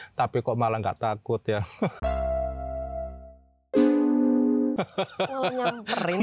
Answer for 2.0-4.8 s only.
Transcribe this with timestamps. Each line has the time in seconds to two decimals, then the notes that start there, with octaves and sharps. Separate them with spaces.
2.02 C2 E5 F5
3.74 B3 D4 G#4 C5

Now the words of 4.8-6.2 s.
Malah nyamperin.